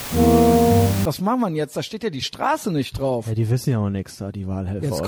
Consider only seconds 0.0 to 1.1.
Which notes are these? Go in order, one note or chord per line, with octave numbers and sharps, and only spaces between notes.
E2 E3 A#3
G2 G3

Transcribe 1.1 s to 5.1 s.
Was machen wir jetzt? Da steht ja die Straße nicht drauf. ja, die wissen ja auch nichts da, die Wahlhelfer. Jetzt oder?